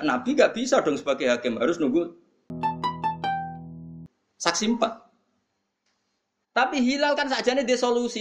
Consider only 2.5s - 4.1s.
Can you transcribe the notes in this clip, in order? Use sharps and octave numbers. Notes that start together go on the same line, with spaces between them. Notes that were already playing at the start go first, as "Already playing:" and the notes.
Already playing: E2 B2
A5
B5
A5
G5